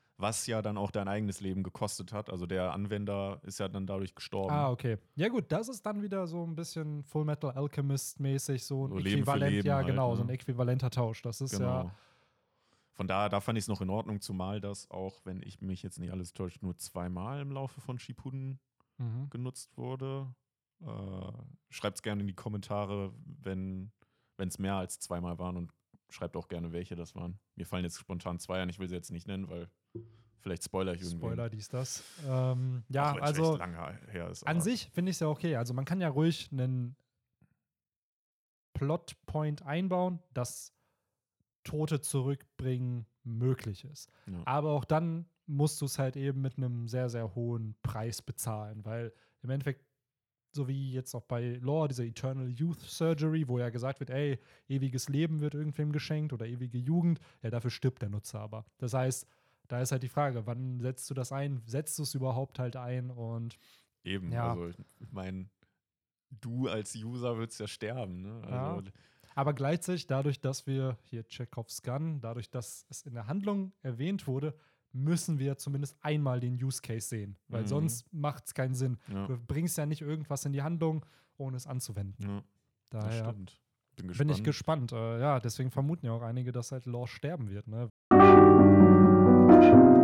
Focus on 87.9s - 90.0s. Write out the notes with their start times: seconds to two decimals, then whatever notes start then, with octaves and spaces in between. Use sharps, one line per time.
88.11 G2 F#4
88.19 G4
88.28 F#4
88.35 D#3
88.58 G2
88.80 F#3
89.04 F#3
89.26 B3
89.49 D#4 F4
89.72 C3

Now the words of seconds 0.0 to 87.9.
was ja dann auch dein eigenes Leben gekostet hat. Also der Anwender ist ja dann dadurch gestorben. Ah, okay. Ja, gut, das ist dann wieder so ein bisschen Full Metal Alchemist-mäßig, so ein So Äquivalent, Leben ja, halt, genau, ne? so ein äquivalenter Tausch. Das ist genau. ja. Von daher, da fand ich es noch in Ordnung, zumal das auch, wenn ich mich jetzt nicht alles täuscht, nur zweimal im Laufe von Shippuden Mhm. genutzt wurde. Äh, Schreibt es gerne in die Kommentare, wenn es mehr als zweimal waren und schreibt auch gerne, welche das waren. Mir fallen jetzt spontan zwei an, ich will sie jetzt nicht nennen, weil vielleicht spoiler ich irgendwie. Spoiler, dies, das. Ähm, ja, wenn's also lange her ist. an sich finde ich es ja okay. Also man kann ja ruhig einen Plotpoint einbauen, dass Tote zurückbringen möglich ist. Ja. Aber auch dann musst du es halt eben mit einem sehr, sehr hohen Preis bezahlen, weil im Endeffekt, so wie jetzt auch bei Lore, dieser Eternal Youth Surgery, wo ja gesagt wird, ey, ewiges Leben wird irgendwem geschenkt oder ewige Jugend, ja, dafür stirbt der Nutzer aber. Das heißt, da ist halt die Frage, wann setzt du das ein? Setzt du es überhaupt halt ein? Und Eben, Ja. also ich meine, du als User würdest ja sterben. Ne? Also, aber gleichzeitig, dadurch, dass wir hier Chekhovs Gun, dadurch, dass es in der Handlung erwähnt wurde, müssen wir zumindest einmal den Use Case sehen, weil Mhm. sonst macht es keinen Sinn. Ja. Du bringst ja nicht irgendwas in die Handlung, ohne es anzuwenden. ja, das Daher stimmt. Bin gespannt. bin ich gespannt. Äh, ja, deswegen vermuten ja auch einige, dass halt Law sterben wird, ne?